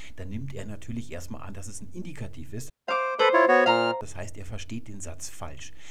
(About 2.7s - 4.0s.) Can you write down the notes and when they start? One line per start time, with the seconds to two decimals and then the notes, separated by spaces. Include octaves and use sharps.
2.88 C5 F5 D6
3.19 A4 B4 C5 B5
3.34 E4 F4 C#5
3.48 B3 F#4 C#5
3.66 A#2 F5 A#5 F6